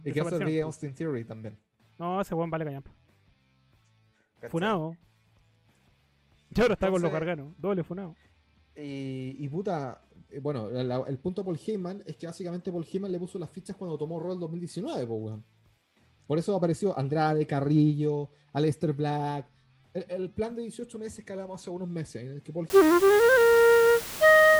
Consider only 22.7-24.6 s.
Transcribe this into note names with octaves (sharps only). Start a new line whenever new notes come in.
G4
D#4
F4
G4
G#4
A#4
C5
A#4
D#5